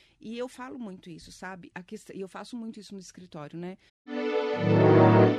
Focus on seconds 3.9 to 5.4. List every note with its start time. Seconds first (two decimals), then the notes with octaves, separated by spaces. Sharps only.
4.05 B3 D4 A4
4.56 A2 D#3 F#3